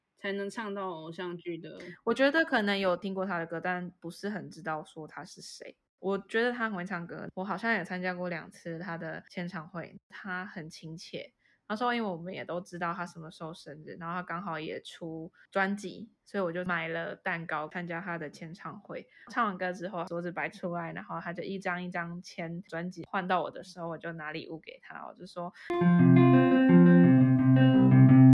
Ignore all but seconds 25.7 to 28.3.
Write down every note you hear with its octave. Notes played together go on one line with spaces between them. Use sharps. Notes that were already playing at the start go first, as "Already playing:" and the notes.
Already playing: F4
F3
C3
F4
C4
C4
F3
C4
C3
C3
C3
C4
C2
C3
C3